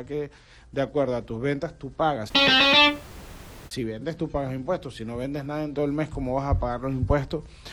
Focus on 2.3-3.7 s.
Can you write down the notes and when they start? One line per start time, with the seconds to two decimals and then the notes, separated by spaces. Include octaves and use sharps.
2.35 C#4
2.48 C4
2.60 C#4
2.74 D4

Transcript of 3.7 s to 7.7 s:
Si vendes, tú pagas impuestos. Si no vendes nada en todo el mes, ¿cómo vas a pagar los impuestos?